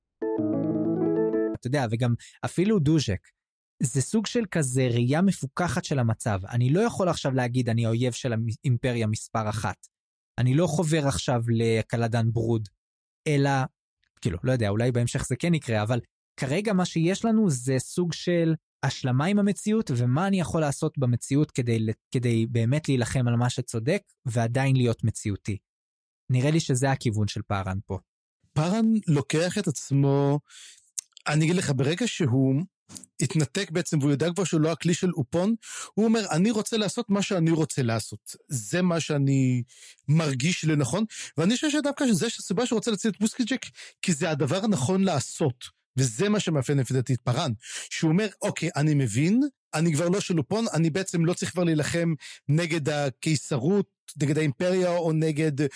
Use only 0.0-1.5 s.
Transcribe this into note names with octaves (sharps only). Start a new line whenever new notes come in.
E4 A4
A2 D#4
E3 C#4
D#4
A2
D#4
E3 E4
E4 F#4
G#4
A3 A4
E4 A4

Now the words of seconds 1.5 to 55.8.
אתה יודע וגם אפילו דוז'ק זה סוג של כזה ראייה מפוקחת של המצב. אני לא יכול עכשיו להגיד אני האויב של האימפריה מספר אחת. אני לא חובר עכשיו לקלדן ברוד, אלא, כאילו, לא יודע, אולי בהמשך זה כן יקרה, אבל כרגע מה שיש לנו זה סוג של השלמה עם המציאות ומה אני יכול לעשות במציאות כדי, כדי באמת להילחם על מה שצודק ועדיין להיות מציאותי. נראה לי שזה הכיוון של פארן פה. פארן לוקח את עצמו, אני אגיד לך, ברגע שהוא התנתק בעצם, והוא יודע כבר שהוא לא הכלי של אופון, הוא אומר, אני רוצה לעשות מה שאני רוצה לעשות. זה מה שאני מרגיש לנכון, ואני חושב שדווקא זה הסיבה שהוא רוצה להציל את וויסקי ג'ק, כי זה הדבר הנכון לעשות. וזה מה שמאפיין לפי דעתי את פארן, שהוא אומר, אוקיי, אני מבין, אני כבר לא של אופון, אני בעצם לא צריך כבר להילחם נגד הקיסרות, נגד האימפריה או נגד